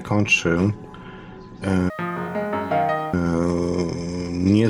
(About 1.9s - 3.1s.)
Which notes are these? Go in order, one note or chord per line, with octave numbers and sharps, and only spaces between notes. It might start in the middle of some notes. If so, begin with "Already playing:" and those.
Already playing: D#5
F3
F#1
G#3
F#2
D#3 F5
D#5